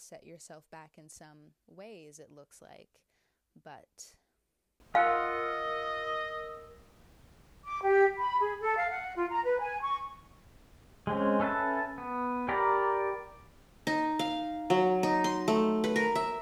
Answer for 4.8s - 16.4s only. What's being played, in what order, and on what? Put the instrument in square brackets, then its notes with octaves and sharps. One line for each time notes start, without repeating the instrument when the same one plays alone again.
[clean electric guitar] F4 F#5 [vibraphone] A#4 E6 [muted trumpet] D#5 [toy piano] F5
[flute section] D6
G4
B5
G#4
A4
F5
F#5
F4
A#5
B4
G#5
C#6
[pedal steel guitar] G#3 C4 C#4
C#4 A4 B4 E5 A5
B3
G4 A#4 D5 A#5 B5
[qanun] D#4
F5
F#3
D#4
C6
A3
B4
A#4
E5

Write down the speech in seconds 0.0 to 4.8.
set yourself back in some ways, it looks like. But